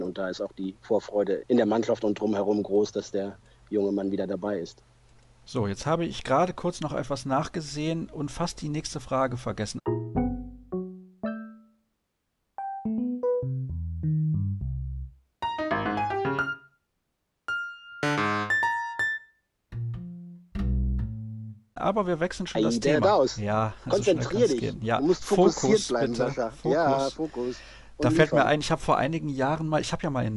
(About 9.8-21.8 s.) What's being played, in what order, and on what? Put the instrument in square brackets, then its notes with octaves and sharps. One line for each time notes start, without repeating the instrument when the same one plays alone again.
[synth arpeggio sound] A#2 E4 G#4 A#5
G1 F#2 C#3 B3 C4 F#5
F#3 F#4
A3 D5 E6 G6
[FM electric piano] G5
A3
B3
B4
C3
E2
D#3
G2
C2
[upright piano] A#5
D#4
G#1
G#2
G#5
G4
C#3
F6
[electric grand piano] F6
D3
G#2
A6
A#5
A6
[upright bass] A#2
F3
B1 G3
A2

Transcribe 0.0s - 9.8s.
Und da ist auch die Vorfreude in der Mannschaft und drumherum groß, dass der junge Mann wieder dabei ist. So, jetzt habe ich gerade kurz noch etwas nachgesehen und fast die nächste Frage vergessen.